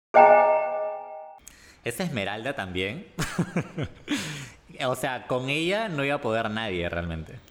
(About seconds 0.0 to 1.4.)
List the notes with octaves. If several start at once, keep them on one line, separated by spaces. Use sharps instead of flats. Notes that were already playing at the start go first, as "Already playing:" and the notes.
G#4 C5 D#5 G5 G#5 A#5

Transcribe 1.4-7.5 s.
¿Es Esmeralda también? o sea, con ella no iba a poder nadie realmente.